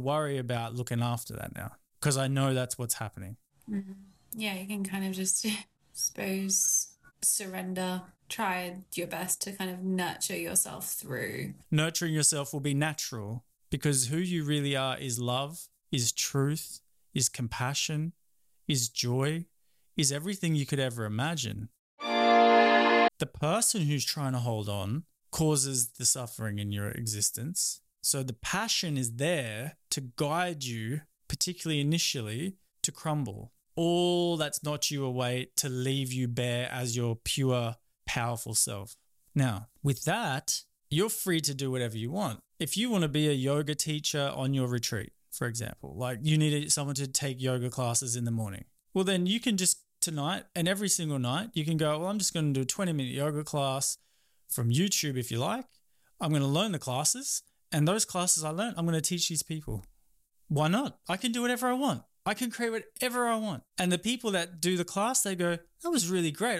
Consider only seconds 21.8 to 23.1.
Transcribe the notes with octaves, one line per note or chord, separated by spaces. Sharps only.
A#3 D4 F4 G#4 D6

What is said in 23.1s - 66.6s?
The person who's trying to hold on causes the suffering in your existence. So the passion is there to guide you, particularly initially, to crumble. All that's not you away to leave you bare as your pure, powerful self. Now, with that, you're free to do whatever you want. If you want to be a yoga teacher on your retreat, for example, like you need someone to take yoga classes in the morning, well, then you can just tonight and every single night, you can go, well, I'm just going to do a 20 minute yoga class from YouTube if you like. I'm going to learn the classes, and those classes I learned, I'm going to teach these people. Why not? I can do whatever I want. I can create whatever I want. And the people that do the class, they go, that was really great.